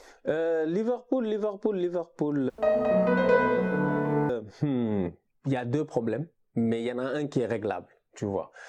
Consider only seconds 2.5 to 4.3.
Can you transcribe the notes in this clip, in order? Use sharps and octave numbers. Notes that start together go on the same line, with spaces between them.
A3 D#5
B2
D#5
F#3
B2 B4
C5
A3
B4
B2
F#3
D3
A3
D3